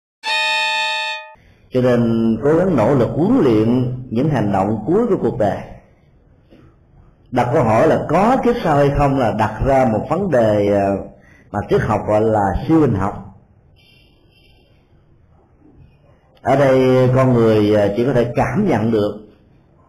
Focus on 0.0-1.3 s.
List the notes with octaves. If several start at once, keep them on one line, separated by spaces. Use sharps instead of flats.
D#5 A5